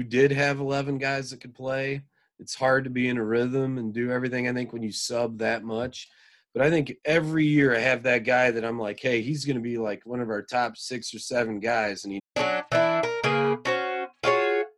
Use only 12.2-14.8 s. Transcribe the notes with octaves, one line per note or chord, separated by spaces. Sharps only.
F#3 G#3 C#4 D4
E3 D4 E4
A#4
C#3 A#3 G#4 B4
C#4 F#4 C5
F4 F#4 G#4 C#5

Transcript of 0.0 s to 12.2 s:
did have eleven guys that could play, it's hard to be in a rhythm and do everything. I think when you sub that much, but I think every year I have that guy that I'm like, hey, he's going to be like one of our top six or seven guys, and he